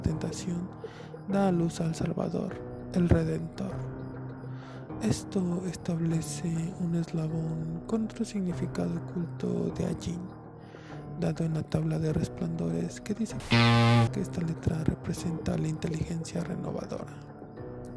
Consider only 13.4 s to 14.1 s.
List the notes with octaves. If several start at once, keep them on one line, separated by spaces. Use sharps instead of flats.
A#2